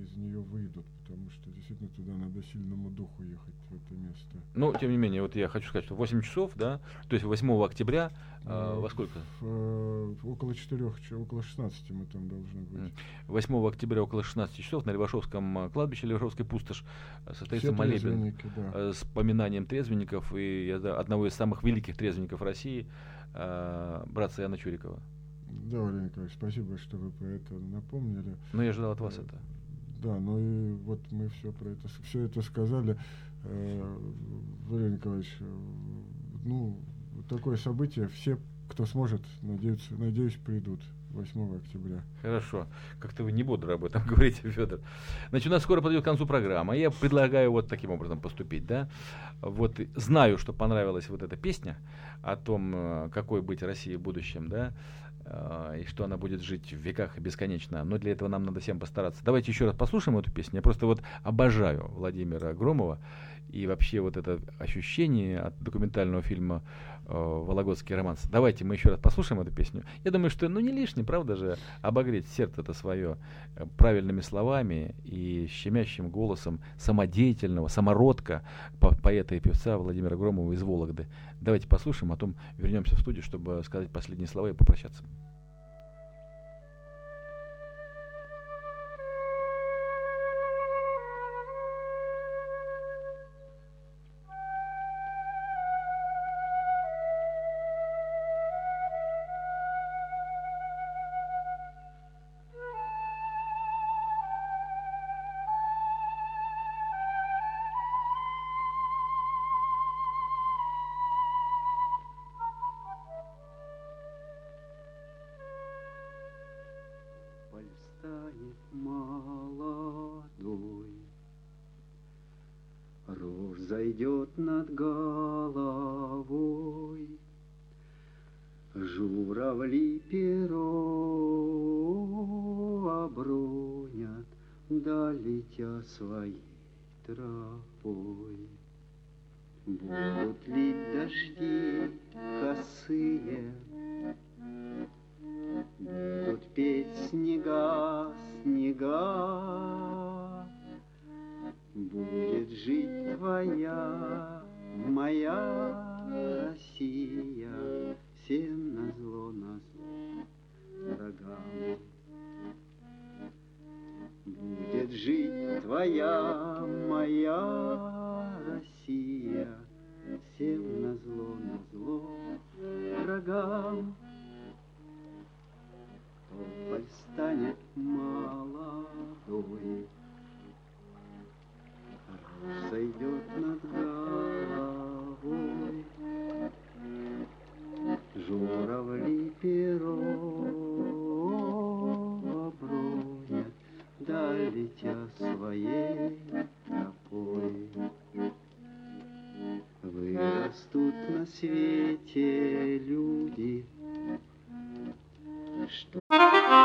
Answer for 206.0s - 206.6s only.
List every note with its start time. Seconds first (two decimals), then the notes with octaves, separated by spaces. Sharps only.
206.12 D#4
206.19 F4
206.33 G4
206.49 C4